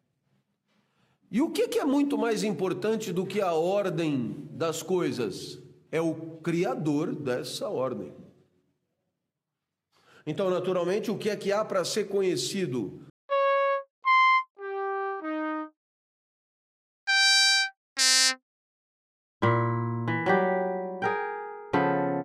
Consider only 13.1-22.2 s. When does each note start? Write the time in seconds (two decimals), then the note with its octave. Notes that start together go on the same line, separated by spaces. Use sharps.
13.31 C#5
14.04 C6
14.59 G4
15.22 D#4
17.09 G5
17.98 C4
19.42 A#2 E4
20.08 E3
20.26 F#3 G3 G4
21.02 G#4 A#4 G5
21.73 C#3 F3 B3 A4